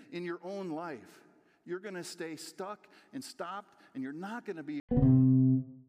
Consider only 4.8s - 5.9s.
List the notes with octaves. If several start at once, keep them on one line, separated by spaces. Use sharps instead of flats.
B3
C#3
C3